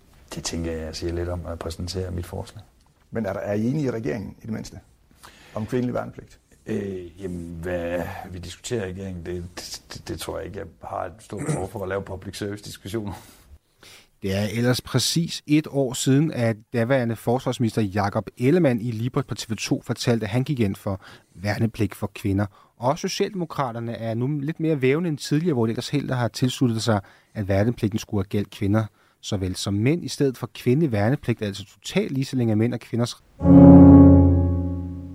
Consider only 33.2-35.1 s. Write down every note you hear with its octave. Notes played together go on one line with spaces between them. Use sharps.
F2 C#3 C#4